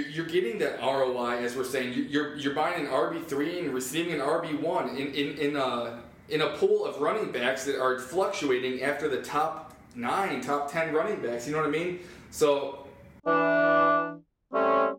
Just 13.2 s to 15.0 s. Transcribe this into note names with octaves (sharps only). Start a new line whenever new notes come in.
E3 D4
G3 A3 C4 C#4